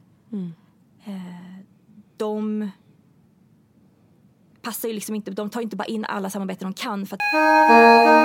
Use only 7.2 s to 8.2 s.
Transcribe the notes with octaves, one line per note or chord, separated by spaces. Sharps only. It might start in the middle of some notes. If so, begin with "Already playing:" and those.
Already playing: G#5
D#4
A#3
D#4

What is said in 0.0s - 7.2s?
Mm. Uh, de passar ju liksom inte, de tar inte bara in alla samarbeten de kan för att